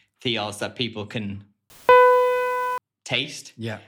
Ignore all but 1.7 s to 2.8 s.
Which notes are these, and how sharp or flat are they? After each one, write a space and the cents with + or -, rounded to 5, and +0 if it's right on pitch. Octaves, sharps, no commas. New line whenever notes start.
B4 +15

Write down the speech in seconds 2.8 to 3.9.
taste. Yeah.